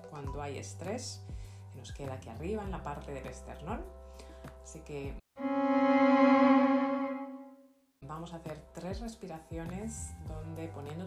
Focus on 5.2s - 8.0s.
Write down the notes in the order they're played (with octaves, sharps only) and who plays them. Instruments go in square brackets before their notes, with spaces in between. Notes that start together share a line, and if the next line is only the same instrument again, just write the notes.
[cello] C4 C#4